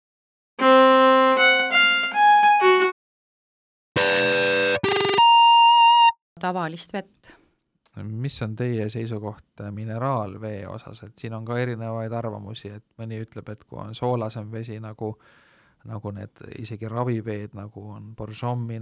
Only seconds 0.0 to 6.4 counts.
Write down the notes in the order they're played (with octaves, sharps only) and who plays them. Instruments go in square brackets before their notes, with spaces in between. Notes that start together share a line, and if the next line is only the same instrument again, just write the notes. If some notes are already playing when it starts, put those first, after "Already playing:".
[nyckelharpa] C4
F#5
F5
G#5
F#4
[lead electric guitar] B4 D5
G4 G#4
A#5